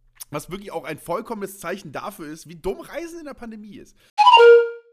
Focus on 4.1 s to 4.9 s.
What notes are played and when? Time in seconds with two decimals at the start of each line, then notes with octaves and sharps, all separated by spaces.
4.18 G#5
4.25 B5
4.32 A#5
4.38 A#4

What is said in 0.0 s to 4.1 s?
Was wirklich auch ein vollkommenes Zeichen dafür ist, wie dumm Reisen in der Pandemie ist.